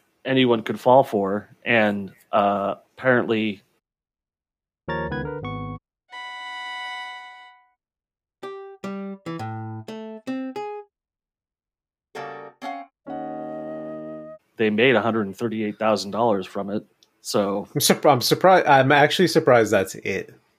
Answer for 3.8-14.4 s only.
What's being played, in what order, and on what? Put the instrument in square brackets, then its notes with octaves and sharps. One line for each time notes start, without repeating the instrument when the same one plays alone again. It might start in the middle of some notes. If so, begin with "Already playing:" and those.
[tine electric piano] D#2 F3 A#4 C#5 A#5 A6
C#2 D#3 B3 B4 G#6
D3 A#4 B4
G#1 B3 C#6
[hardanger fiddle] F#5 B5
[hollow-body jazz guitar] G4
G3
E3
A2
A3
C4
G#4
[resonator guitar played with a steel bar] C#3 G3 A#3 F#4 A4
C4 C#4 F5 F#5
[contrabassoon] D#2 [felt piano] C#4 F#5 [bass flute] D#5